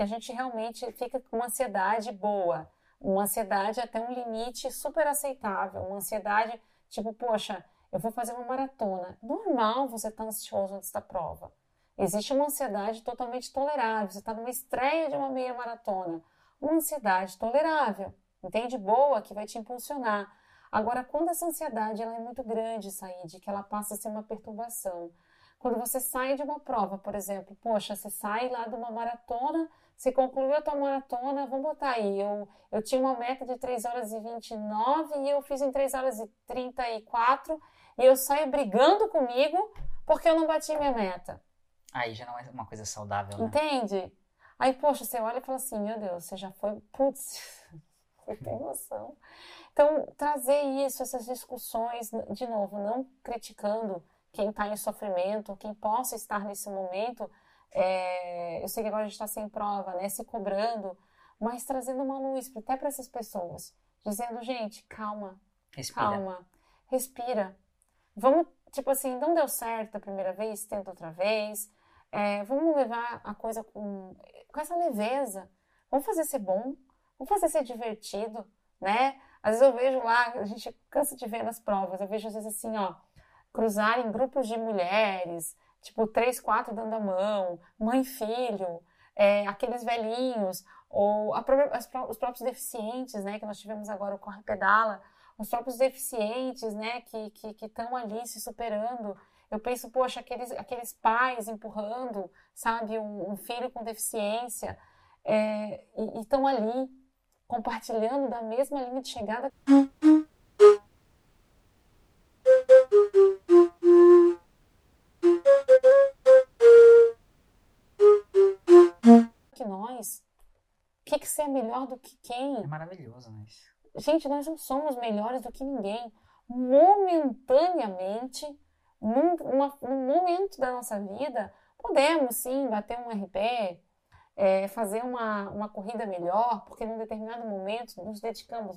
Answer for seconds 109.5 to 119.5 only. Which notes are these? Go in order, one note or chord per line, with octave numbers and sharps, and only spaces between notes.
C#4
D#4
G#4
C5
C5
G#4
G4
F4
F4
F4
C#5
C5
C5
C#5
C5
A#4
G#4
G4
F4
A#3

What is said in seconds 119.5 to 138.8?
que nós. O que, que você é melhor do que quem? É maravilhoso, né? Gente, nós não somos melhores do que ninguém. Momentaneamente, num, uma, num momento da nossa vida, podemos sim bater um RP, é, fazer uma, uma corrida melhor, porque num determinado momento nos dedicamos